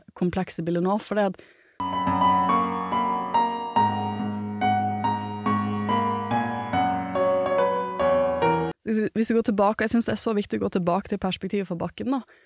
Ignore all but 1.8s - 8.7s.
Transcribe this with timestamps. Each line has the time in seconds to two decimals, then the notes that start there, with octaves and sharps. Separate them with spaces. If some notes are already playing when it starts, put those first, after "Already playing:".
Already playing: F#2 B5
1.93 B5
2.07 F#2
2.21 B5
2.49 A#3 C#6
2.92 A#3 B5
3.34 A#3 A#5
3.76 G#2 A#5
4.19 G#2
4.61 G#2 F#5
5.04 G#2 A#5
5.46 G#2 C#6
5.89 A#3 B5
6.31 A#2 G#5
6.73 F#2 F#5
7.15 F#3 C#5
7.46 C#5
7.58 F#3 B4
7.99 E2 C#5
8.42 E3 A#4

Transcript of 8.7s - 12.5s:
hvis du går tilbake, jeg syns det er så viktig å gå tilbake til perspektivet fra bakken, da.